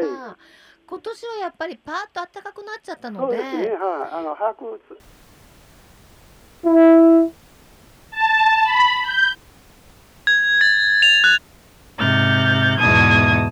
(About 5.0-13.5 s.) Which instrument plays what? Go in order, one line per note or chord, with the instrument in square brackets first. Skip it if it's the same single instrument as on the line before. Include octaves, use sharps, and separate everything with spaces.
[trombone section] E4
[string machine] A5
B5
G6
[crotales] G#6
A6
F7
F#6
[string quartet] G#2 C3 F6 G6 A6
E2 G#2 B2 A5 D#6 G#6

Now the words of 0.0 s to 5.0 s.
はい、今年はやっぱりパーッと暖かくなっちゃったので。そうですね。はい、あの早く